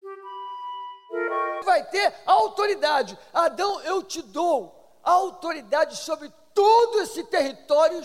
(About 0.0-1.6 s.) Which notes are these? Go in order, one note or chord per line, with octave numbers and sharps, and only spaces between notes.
G4
B5
F4 A4 A#4 E5
D#5 G5 C#6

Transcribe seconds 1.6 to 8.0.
vai ter autoridade. Adão, eu te dou autoridade sobre todo esse território